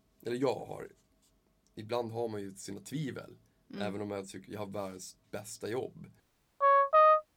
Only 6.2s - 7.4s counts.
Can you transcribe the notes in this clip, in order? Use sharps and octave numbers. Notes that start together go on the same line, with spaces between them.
C#5
D#5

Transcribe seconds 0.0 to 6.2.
eller jag har, ibland har man ju sina tvivel. Även om jag tycker jag har världens bästa jobb.